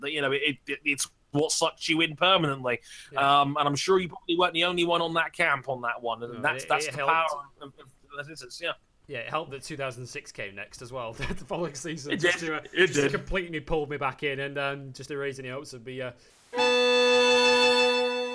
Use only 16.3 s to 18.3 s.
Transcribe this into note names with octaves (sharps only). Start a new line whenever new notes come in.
B3 A5